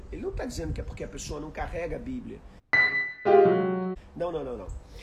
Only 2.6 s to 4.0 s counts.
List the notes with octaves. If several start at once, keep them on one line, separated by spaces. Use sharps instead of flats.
B6
G#3 F4 G4
F#3